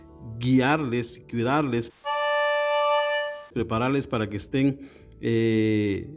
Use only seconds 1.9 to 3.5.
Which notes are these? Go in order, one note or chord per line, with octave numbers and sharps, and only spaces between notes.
D5 A5